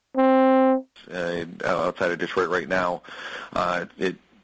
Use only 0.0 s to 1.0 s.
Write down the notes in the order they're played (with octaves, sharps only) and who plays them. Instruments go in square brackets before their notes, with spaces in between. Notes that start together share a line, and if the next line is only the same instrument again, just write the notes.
[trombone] C4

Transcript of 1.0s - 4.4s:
uh, outside of Detroit right now, uh, it